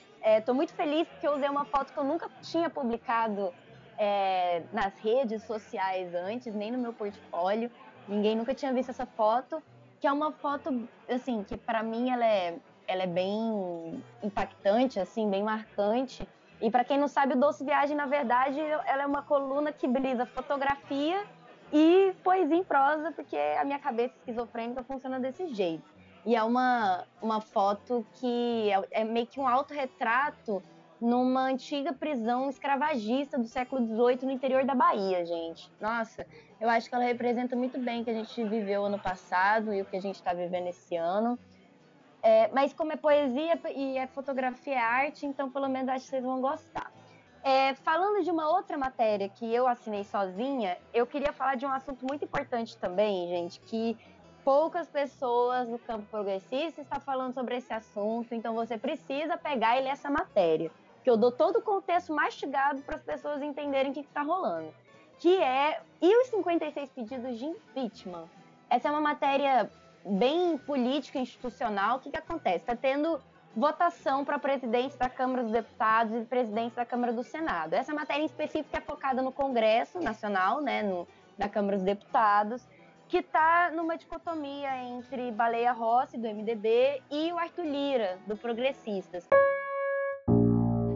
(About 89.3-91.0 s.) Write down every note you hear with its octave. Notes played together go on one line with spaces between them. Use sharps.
C#5
A#1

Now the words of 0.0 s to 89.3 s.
Estou é, muito feliz porque eu usei uma foto que eu nunca tinha publicado é, nas redes sociais antes, nem no meu portfólio. Ninguém nunca tinha visto essa foto, que é uma foto, assim, que para mim ela é, ela é bem impactante, assim, bem marcante. E para quem não sabe, o Doce Viagem, na verdade, ela é uma coluna que brisa fotografia e poesia em prosa, porque a minha cabeça esquizofrênica funciona desse jeito. E é uma, uma foto que é, é meio que um autorretrato numa antiga prisão escravagista do século XVIII no interior da Bahia, gente. Nossa, eu acho que ela representa muito bem o que a gente viveu ano passado e o que a gente está vivendo esse ano. É, mas como é poesia e é fotografia é arte, então pelo menos acho que vocês vão gostar. É, falando de uma outra matéria que eu assinei sozinha, eu queria falar de um assunto muito importante também, gente, que poucas pessoas no campo progressista estão falando sobre esse assunto, então você precisa pegar e ler essa matéria, que eu dou todo o contexto mastigado para as pessoas entenderem o que está rolando, que é e os 56 pedidos de impeachment. Essa é uma matéria bem política institucional. O que, que acontece? Está tendo votação para presidente da Câmara dos Deputados e presidente da Câmara do Senado. Essa matéria em específico é focada no Congresso Nacional, né, no, na Câmara dos Deputados, que está numa dicotomia entre Baleia Rossi, do MDB, e o Arthur Lira, do Progressistas,